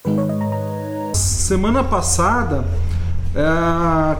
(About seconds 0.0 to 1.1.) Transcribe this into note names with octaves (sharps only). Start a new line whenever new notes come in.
G#2 D#3 G#3 D#4 B4
C#5
D#5
A#5
A#5